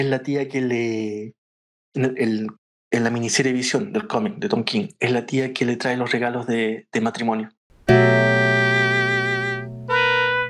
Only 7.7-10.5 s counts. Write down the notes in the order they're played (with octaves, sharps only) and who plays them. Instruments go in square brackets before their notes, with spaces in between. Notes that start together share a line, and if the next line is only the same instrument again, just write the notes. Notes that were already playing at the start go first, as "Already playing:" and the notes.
[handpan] B2 A3 E5 [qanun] F#3 [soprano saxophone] G4
[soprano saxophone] A#4 [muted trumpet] B4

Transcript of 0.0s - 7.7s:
es la tía que le. En, el, en la miniserie Visión del cómic de Tom King, es la tía que le trae los regalos de, de matrimonio.